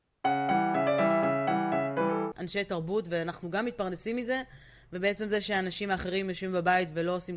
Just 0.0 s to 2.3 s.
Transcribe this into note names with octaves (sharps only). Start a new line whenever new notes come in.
C#3 F#5
E3 G3 F#5
C#3 E5
D5
E3 G3 E5
E5
C#3 E5
E3 G3 F#5
C#3 E5
E3 G3 B4
A4